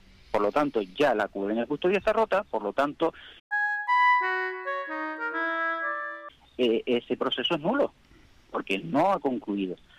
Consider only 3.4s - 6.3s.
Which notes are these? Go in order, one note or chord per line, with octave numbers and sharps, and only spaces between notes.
G#5
B5
F#4
C#5
D#4
A#4
E4
D5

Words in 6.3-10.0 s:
eh, ese proceso es nulo, porque no ha concluido.